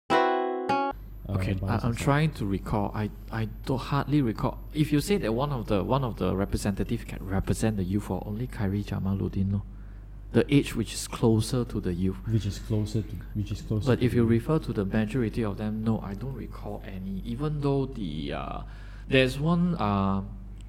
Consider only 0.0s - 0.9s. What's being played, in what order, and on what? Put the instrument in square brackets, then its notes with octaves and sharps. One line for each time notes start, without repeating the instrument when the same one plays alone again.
[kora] C4 E4 F#4 B4
C#4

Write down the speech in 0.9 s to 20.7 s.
uh, Okay, I, side. trying to recall. I I don't hardly recall. If you say that one of the one of the representative can represent the youth, or only Khairy Jamaluddin, no, the age which is closer to the youth. Which is closer to which is closer. But if you refer to the majority of them, no, I don't recall any. Even though the uh, there's one uh,